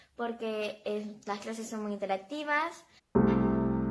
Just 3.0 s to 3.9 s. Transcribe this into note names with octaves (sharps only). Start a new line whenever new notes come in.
C2 C3 A3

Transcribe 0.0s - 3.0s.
porque eh, las clases son muy interactivas,